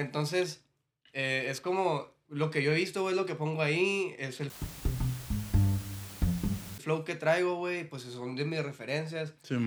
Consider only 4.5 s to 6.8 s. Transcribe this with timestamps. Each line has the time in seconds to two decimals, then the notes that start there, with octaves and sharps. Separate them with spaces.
4.62 D3
4.85 C3
5.00 C3
5.30 G#2
5.54 G2
6.22 F2
6.43 G2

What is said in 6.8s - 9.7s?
flow que traigo, güey, pues son de mis referencias, Sí.